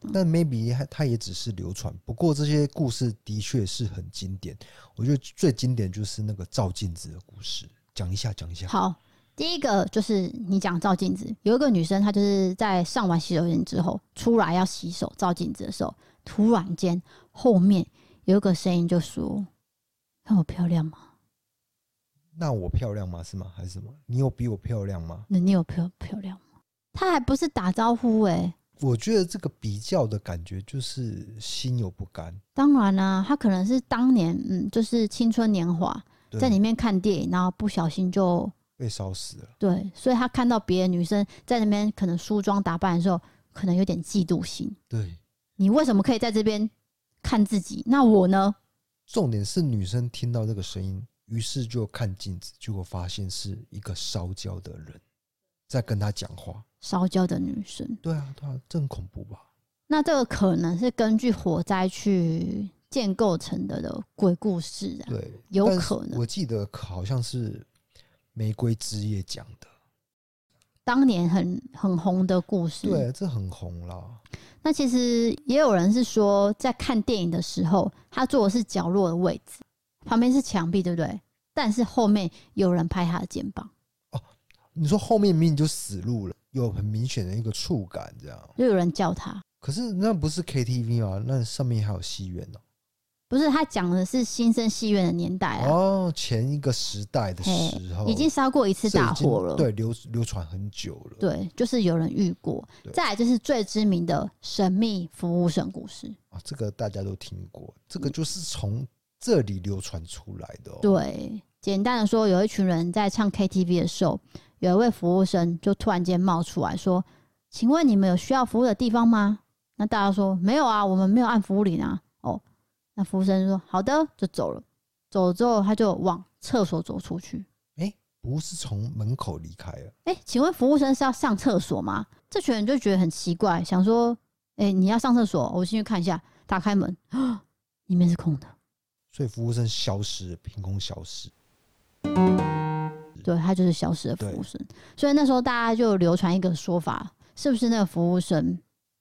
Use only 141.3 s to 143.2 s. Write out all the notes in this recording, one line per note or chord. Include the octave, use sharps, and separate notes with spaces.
D4
F#3
D4
D#3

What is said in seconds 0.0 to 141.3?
但 maybe 他也只是流传，不过这些故事的确是很经典。我觉得最经典就是那个照镜子的故事，讲一下，讲一下。好。第一个就是你讲照镜子，有一个女生，她就是在上完洗手间之后出来要洗手照镜子的时候，突然间后面有一个声音就说：“看我漂亮吗？”那我漂亮吗？是吗？还是什么？你有比我漂亮吗？那你有漂漂亮吗？他还不是打招呼哎、欸。我觉得这个比较的感觉就是心有不甘。当然啦、啊，她可能是当年嗯，就是青春年华，在里面看电影，然后不小心就。被烧死了。对，所以他看到别的女生在那边可能梳妆打扮的时候，可能有点嫉妒心。对，你为什么可以在这边看自己？那我呢？重点是女生听到这个声音，于是就看镜子，结果发现是一个烧焦的人在跟她讲话。烧焦的女生。对啊，对啊，这很恐怖吧？那这个可能是根据火灾去建构成的的鬼故事啊。对，有可能。我记得好像是。玫瑰之夜讲的，当年很很红的故事。对，这很红了。那其实也有人是说，在看电影的时候，他坐的是角落的位置，旁边是墙壁，对不对？但是后面有人拍他的肩膀。哦，你说后面明明就死路了，有很明显的一个触感，这样就有人叫他。可是那不是 KTV 吗？那上面还有戏院呢。不是，他讲的是新生戏院的年代啊。哦，前一个时代的时候，已经烧过一次大火了。对，流流传很久了。对，就是有人遇过。再来就是最知名的神秘服务生故事啊，这个大家都听过。这个就是从这里流传出来的。对，简单的说，有一群人在唱 KTV 的时候，有一位服务生就突然间冒出来说：“请问你们有需要服务的地方吗？”那大家说：“没有啊，我们没有按服务铃啊。”哦。那服务生说：“好的，就走了。走了之后，他就往厕所走出去。哎、欸，不是从门口离开了。哎、欸，请问服务生是要上厕所吗？这群人就觉得很奇怪，想说：哎、欸，你要上厕所，我进去看一下。打开门，里面是空的。所以服务生消失了，凭空消失。